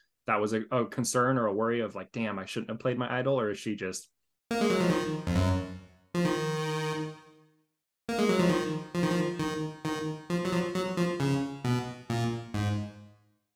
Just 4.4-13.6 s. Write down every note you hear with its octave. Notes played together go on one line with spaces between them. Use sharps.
A#3
G#3
F#3
F3
D#3
F2
F#2
F3
D#3
A#3
G#3
F#3
F3
D#3
F3
D#3
F3
D#3
D#3
F3
F#3
F3
F#3
F3
C#3
B2
A#2
G#2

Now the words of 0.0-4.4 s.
that was a, a concern or a worry of like damn I shouldn't have played my idol or is she just